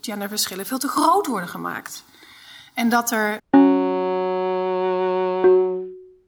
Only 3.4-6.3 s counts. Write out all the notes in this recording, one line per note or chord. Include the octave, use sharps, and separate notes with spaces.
F#3 C#4
F#4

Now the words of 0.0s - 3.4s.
genderverschillen veel te groot worden gemaakt. En dat er,